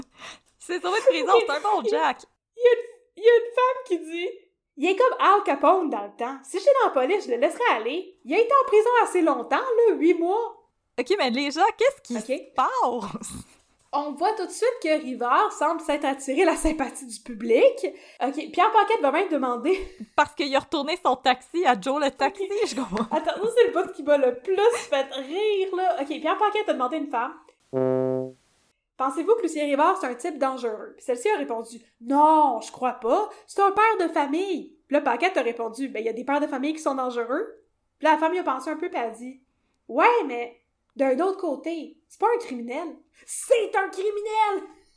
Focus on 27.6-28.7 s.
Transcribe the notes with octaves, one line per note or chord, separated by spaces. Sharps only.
C3